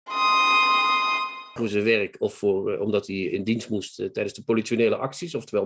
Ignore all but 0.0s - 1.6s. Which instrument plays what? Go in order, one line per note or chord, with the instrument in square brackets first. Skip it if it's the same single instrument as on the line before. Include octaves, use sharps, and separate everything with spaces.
[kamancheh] C6 D#6